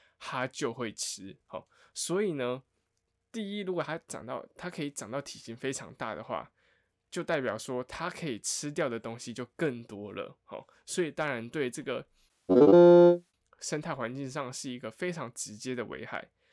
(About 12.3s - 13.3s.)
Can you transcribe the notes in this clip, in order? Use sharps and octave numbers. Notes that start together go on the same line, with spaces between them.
F#2
B2
D3
G2
F3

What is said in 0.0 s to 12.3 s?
它就会吃。好，所以呢，第一，如果它长到它可以长到体型非常大的话。就代表说，它可以吃掉的东西就更多了，好，所以当然对这个